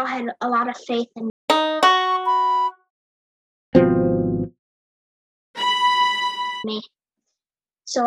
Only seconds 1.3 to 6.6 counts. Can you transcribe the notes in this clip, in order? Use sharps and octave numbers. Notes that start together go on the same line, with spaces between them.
D#4
F#4 C#6
B5
G#1 B2 F3 C4
B5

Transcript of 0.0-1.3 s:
had a lot of faith in